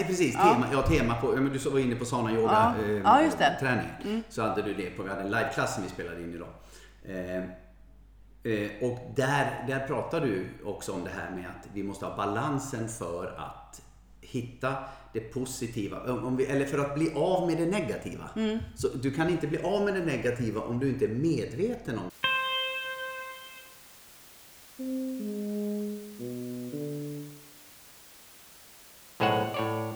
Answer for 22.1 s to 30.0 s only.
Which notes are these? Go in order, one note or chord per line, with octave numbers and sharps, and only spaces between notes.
C5
C4
G#3
B2
D3
B1 A2 G#3 C5 C#5 F#5
A2 C#5 D5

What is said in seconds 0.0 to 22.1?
Nej precis, tema, ja. tema på, ja, men du var inne på sana yoga Ja. eh, Ja, just det. träning. Mm. Så hade du det på, vi hade en liveklass som vi spelade in idag. Eh, eh, och där, där pratar du också om det här med att vi måste ha balansen för att hitta det positiva, om vi, eller för att bli av med det negativa. Mm. Så du kan inte bli av med det negativa om du inte är medveten om